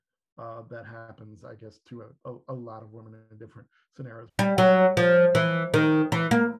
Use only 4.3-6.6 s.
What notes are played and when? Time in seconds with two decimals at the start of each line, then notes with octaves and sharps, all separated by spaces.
4.39 G3
4.58 F#3
4.97 F3
5.35 E3
5.74 D#3
6.12 E3
6.31 A#3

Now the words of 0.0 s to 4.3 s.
uh, that happens, I guess, to a, a, a lot of women in different scenarios.